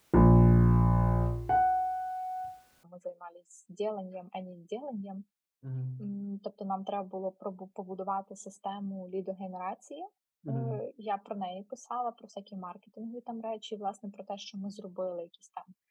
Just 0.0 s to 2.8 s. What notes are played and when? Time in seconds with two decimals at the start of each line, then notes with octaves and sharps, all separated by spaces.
0.14 A#1
1.49 F#5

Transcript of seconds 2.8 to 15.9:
ми займалися діленням, а не діленням. Mm-hmm. Тобто нам треба було побудувати систему лідогенерації. Mm-hmm. Я про неї писала, про всякі маркетингові там речі, власне, про те, що ми зробили якісь там